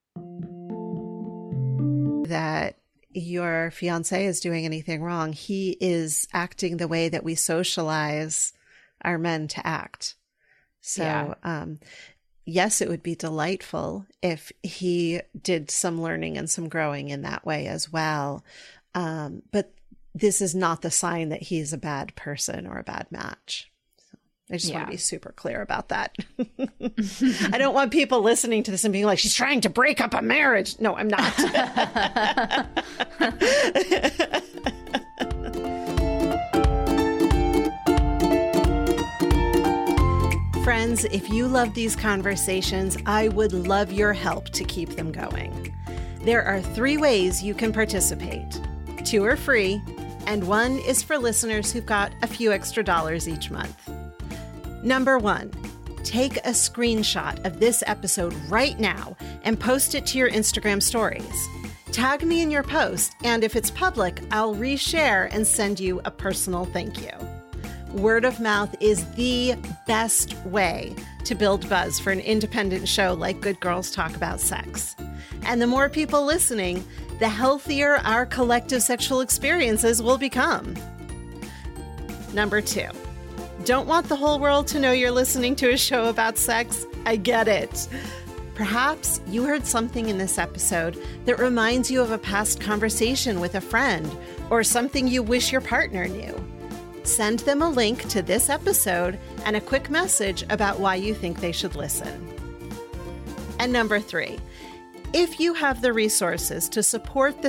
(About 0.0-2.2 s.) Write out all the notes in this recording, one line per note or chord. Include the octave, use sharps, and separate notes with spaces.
F3
F3
A3
F3
A3
C3
D4
A3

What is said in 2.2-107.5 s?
that your fiance is doing anything wrong. He is acting the way that we socialize our men to act. So, yeah. um, yes, it would be delightful if he did some learning and some growing in that way as well. Um, but this is not the sign that he's a bad person or a bad match. I just yeah. want to be super clear about that. I don't want people listening to this and being like, she's trying to break up a marriage. No, I'm not. Friends, if you love these conversations, I would love your help to keep them going. There are three ways you can participate two are free, and one is for listeners who've got a few extra dollars each month. Number one, take a screenshot of this episode right now and post it to your Instagram stories. Tag me in your post, and if it's public, I'll reshare and send you a personal thank you. Word of mouth is the best way to build buzz for an independent show like Good Girls Talk About Sex. And the more people listening, the healthier our collective sexual experiences will become. Number two, don't want the whole world to know you're listening to a show about sex? I get it. Perhaps you heard something in this episode that reminds you of a past conversation with a friend or something you wish your partner knew. Send them a link to this episode and a quick message about why you think they should listen. And number three, if you have the resources to support the